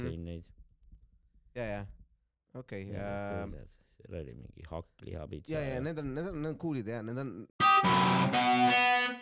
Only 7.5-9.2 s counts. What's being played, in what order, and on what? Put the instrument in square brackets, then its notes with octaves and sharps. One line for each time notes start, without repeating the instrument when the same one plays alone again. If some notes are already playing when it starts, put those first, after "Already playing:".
[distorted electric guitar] G4 [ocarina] D#6
[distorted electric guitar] F#2 C3 [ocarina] B5
[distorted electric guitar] B2 D#5 [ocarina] F#5
[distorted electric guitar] B3